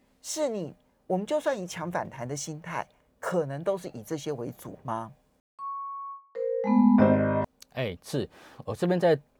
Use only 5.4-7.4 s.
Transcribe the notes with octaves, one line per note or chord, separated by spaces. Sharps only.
C#6
A#4 C5
G#3 A3 B3
G#1 G4 C5 D5 D#5